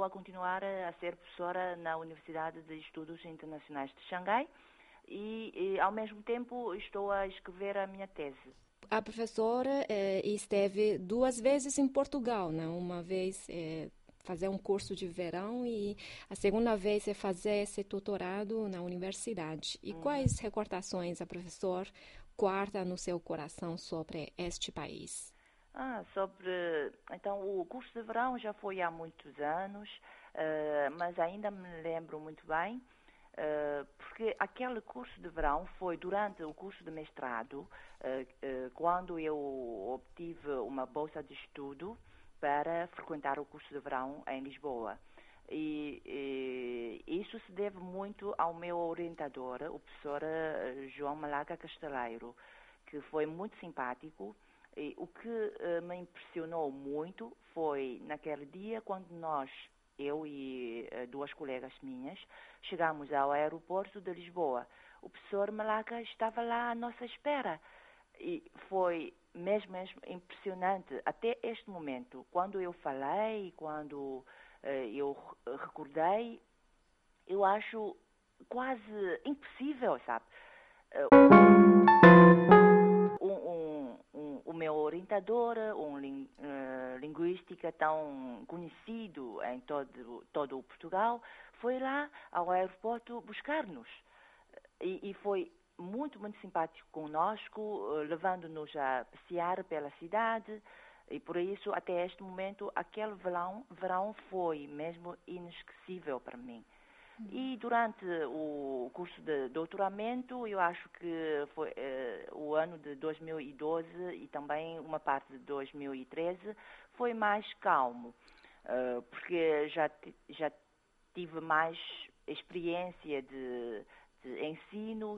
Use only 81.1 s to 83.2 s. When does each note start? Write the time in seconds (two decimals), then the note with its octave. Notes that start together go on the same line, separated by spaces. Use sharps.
81.12 C#4 B4 C#5
81.30 G3 G#3 F4 C#6
81.88 A5
82.03 F3 E4 B4 C6 A6
82.49 F#3 G#4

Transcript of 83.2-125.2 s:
um, um, um, o meu orientador, um ling, uh, linguística tão conhecido em todo, todo o Portugal, foi lá ao aeroporto buscar-nos. E, e, foi muito, muito simpático conosco, levando-nos a passear pela cidade, e por isso, até este momento, aquele verão, verão foi mesmo inesquecível para mim. E durante o curso de doutoramento, eu acho que foi eh, o ano de 2012 e também uma parte de 2013 foi mais calmo, uh, porque já, já tive mais experiência de, de, ensino